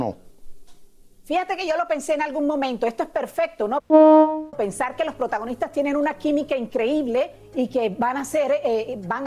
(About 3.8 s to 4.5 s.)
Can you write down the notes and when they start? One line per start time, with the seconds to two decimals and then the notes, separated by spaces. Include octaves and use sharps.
3.91 D#4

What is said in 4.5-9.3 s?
Pensar que los protagonistas tienen una química increíble y que van a hacer, eh, van